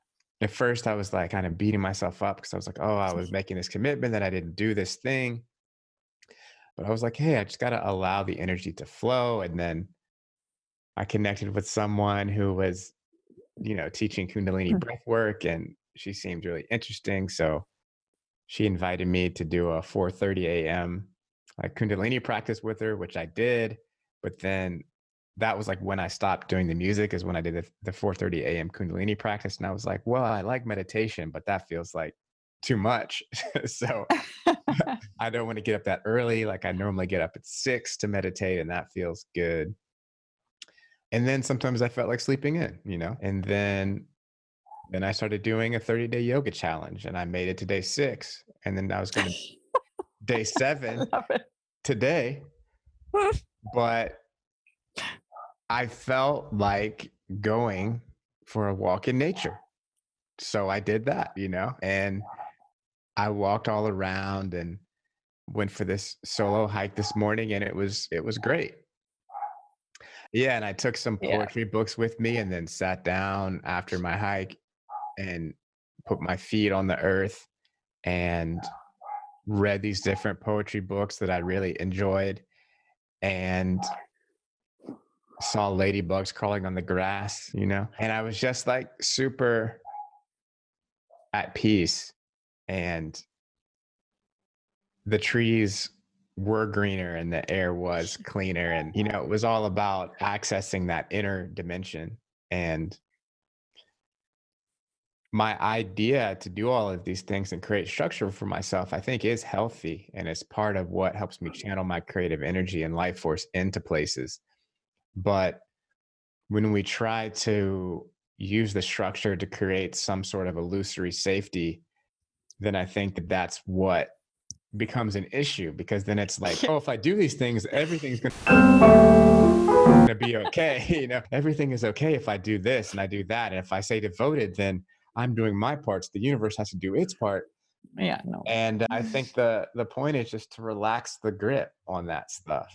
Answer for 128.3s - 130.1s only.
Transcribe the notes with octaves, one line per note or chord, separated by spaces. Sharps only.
G1 C4 F6 G6 E7
D#1 A3 E5 C#6
F4
G#4 B4
D#2 B2 F3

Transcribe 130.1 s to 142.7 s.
to be okay. you know, everything is okay if I do this and I do that. And if I say devoted, then I'm doing my parts. The universe has to do its part. Yeah, no. And I mm. think the the point is just to relax the grip on that stuff.